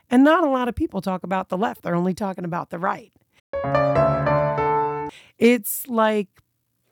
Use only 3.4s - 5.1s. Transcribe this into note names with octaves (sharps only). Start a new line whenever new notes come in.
C#5
C#3
D5
D2 E5
D3 D5
D3 A4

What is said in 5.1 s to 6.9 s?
It's like